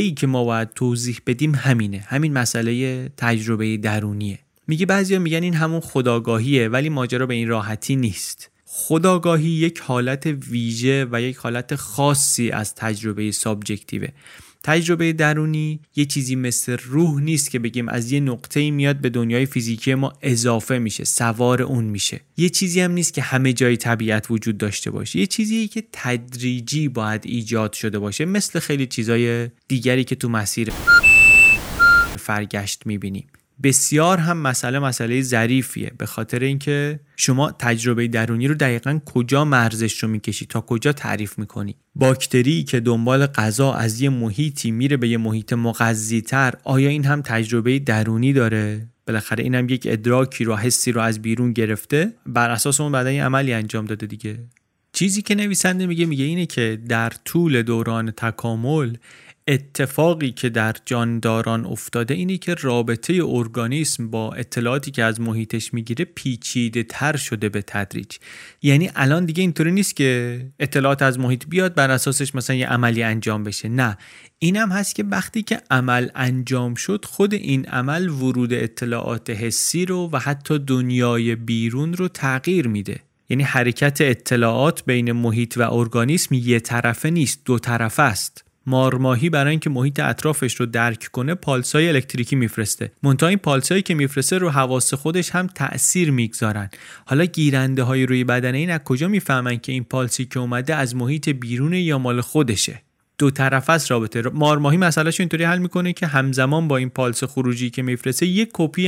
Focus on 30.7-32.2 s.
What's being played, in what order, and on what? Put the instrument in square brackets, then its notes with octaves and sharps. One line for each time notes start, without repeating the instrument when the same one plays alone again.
[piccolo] F6
E7
F6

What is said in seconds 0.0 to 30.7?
ای که ما باید توضیح بدیم همینه. همین مسئله تجربه درونیه. میگه بعضیا میگن این همون خداگاهیه ولی ماجرا به این راحتی نیست. خداگاهی یک حالت ویژه و یک حالت خاصی از تجربه سابجکتیوه. تجربه درونی یه چیزی مثل روح نیست که بگیم از یه نقطه میاد به دنیای فیزیکی ما اضافه میشه سوار اون میشه. یه چیزی هم نیست که همه جای طبیعت وجود داشته باشه. یه چیزی که تدریجی باید ایجاد شده باشه مثل خیلی چیزای دیگری که تو مسیر